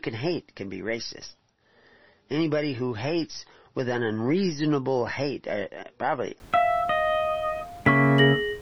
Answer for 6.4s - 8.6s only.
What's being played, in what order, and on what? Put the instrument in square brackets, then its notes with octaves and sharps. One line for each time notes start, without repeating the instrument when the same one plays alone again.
[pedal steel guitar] E5 [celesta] F5
[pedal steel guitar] D#5
[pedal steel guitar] C#3 A#3 E5 [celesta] C#6 B6
[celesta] G#4 A#6 F#7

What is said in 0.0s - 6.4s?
who can hate can be racist. Anybody who hates with an unreasonable hate, uh, probably